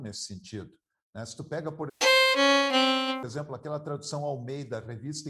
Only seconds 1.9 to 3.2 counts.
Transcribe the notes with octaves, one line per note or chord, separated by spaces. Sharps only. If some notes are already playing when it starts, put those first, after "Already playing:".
C5
C#4
C4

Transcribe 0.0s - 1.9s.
nesse sentido. Né? Se tu pega, por